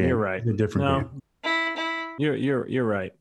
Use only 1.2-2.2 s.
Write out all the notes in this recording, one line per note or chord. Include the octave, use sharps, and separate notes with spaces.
E4
E4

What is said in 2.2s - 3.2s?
You're you're you're right.